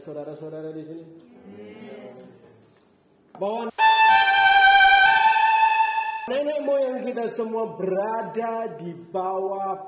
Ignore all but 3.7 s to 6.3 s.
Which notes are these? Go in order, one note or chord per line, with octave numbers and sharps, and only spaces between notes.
A5
G5
A5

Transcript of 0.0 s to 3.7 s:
saudara-saudara di sini? Bahwa